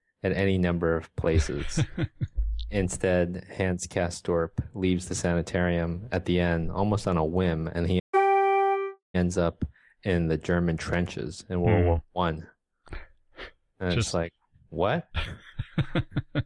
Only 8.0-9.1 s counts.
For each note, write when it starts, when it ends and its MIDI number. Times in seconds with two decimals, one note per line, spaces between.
8.14 8.87 67
8.14 8.73 79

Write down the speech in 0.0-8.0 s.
at any number of places. Instead, Hans Castorp leaves the sanitarium at the end, almost on a whim, and he